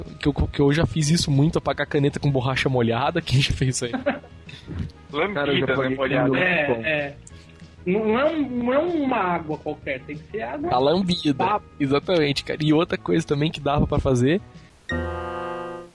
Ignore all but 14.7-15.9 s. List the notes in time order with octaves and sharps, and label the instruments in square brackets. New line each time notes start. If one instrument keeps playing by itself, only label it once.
[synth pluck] E2 A#6 [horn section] B2 F3